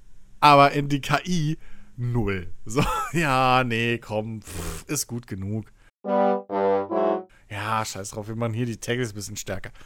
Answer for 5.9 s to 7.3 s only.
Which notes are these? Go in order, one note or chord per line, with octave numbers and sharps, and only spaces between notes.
G3 B3
G2
G#2 F#3 G#3 E4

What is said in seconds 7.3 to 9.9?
Ja, scheiß drauf, wir machen hier die Taggles ein bisschen stärker.